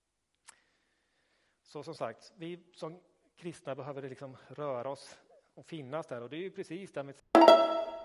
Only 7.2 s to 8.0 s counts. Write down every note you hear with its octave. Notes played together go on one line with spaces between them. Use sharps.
E4
A#5
E5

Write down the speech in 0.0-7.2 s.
Så som sagt, vi som kristna behöver liksom röra oss och finnas där och det är ju precis det